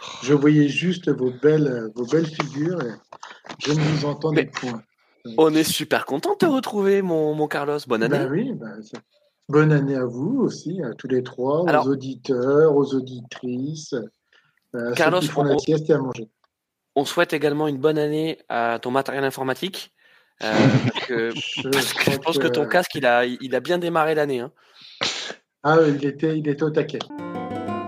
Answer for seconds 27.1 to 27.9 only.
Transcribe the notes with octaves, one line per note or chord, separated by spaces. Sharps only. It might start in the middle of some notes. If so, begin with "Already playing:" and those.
Already playing: D4
F3
B3
B3 E4
G#3 F4